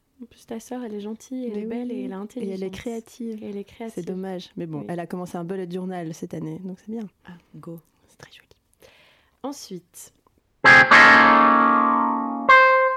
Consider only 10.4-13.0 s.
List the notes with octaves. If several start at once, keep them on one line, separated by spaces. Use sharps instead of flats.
D2 C3 C4 G#4
A#3 C#4 D#4 F4 G#4 A4
C5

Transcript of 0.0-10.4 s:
En plus, ta sœur, elle est gentille, elle Mais est belle et elle est Et intelligente. elle est créative. Et elle est créative. C'est dommage. Mais bon, Oui. elle a commencé un bullet journal cette année, donc c'est bien. Ah, go. C'est très joli. Ensuite,